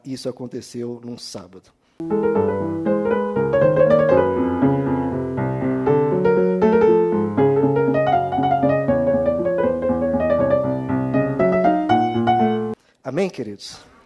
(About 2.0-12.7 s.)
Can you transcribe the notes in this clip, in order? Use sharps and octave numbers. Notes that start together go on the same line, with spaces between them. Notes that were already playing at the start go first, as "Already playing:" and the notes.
Already playing: E3
G#3 A4
A#4
G2 A4
B4
E3
G#3 C5
A#4
G#3 B4
C#2 A#4
C#5
D#3 C5
C5
C#5
A#3 D5
C#5
F#2 C5
B4
F2
C#3
F2
C3
C2
C3
D3 A4
F#3
A#4
F#3
A3 A4
A#4
A4
F3
G#2
C#3 G#4
A4
C#3
A#4
C#3
D#5
F#5
F#2 F5
F#5
C#3
F#5
F5
C#3 D5
D#5
E2 C#5
C#5
E2
D5
F3
C#5
B4
E2 C5
C5
E2
C#5
E2
D#5
D5
C2 C#5
D5
C2
C2
C#3 D#5
F#3 E5
E5
D#4 F5
A#2 F#5
A#2
F#5
A3